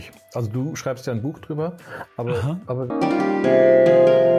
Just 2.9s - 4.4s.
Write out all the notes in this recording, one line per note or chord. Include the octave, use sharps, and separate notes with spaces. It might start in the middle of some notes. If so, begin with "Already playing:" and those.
Already playing: A#3 C#4 D#4
G3 G4
F4
G4
C3 G#4
F3 G#4
A#4